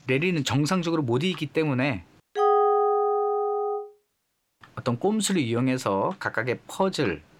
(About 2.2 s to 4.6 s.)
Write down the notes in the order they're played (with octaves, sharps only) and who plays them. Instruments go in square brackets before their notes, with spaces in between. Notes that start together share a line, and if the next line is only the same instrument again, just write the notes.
[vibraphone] G#4 F#5 G5 D#6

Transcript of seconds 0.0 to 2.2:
레리는 정상적으로 못 이기기 때문에